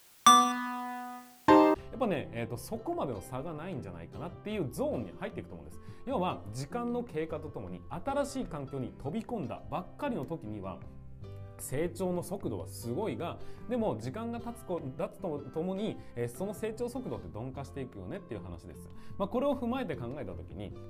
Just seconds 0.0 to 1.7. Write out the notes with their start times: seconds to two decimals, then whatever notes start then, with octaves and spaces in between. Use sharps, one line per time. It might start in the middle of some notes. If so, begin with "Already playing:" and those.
0.26 B3 D6
1.48 D#4 G4 C5 A5 A#5